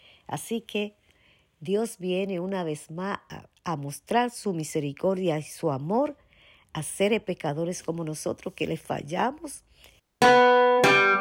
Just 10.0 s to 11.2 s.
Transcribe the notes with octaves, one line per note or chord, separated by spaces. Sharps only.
B3
G3